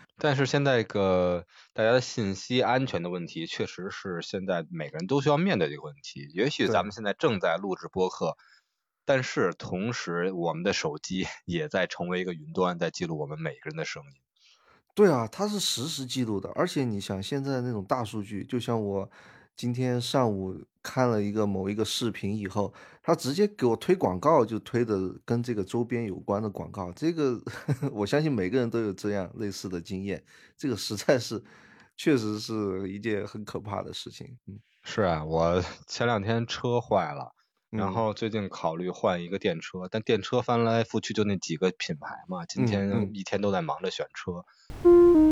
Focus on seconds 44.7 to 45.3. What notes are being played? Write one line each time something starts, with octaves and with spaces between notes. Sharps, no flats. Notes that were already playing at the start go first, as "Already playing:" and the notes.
F4
D#4